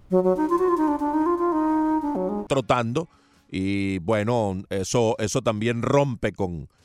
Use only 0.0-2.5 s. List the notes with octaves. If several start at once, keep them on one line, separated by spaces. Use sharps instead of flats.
F#3
F#3
D#4
F4
F#4
F4
D#4
D4
D4
D#4
F4
F4
D#4
D4
F#3
G#3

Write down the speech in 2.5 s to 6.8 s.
trotando. Y bueno, eso, eso también rompe con,